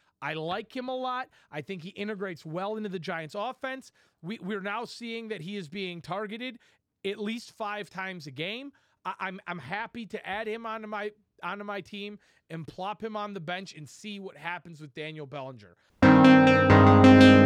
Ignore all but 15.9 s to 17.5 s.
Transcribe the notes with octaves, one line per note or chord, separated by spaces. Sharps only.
G2 D#3 C4
C4
C4
G2 D#3 G#3
G#3
C4
C4